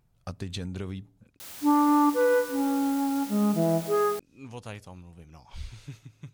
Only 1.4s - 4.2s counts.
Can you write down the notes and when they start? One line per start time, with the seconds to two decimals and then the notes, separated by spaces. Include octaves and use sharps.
1.63 D4
2.15 B4
2.50 C#4
3.29 G#3
3.55 E3
3.88 G#4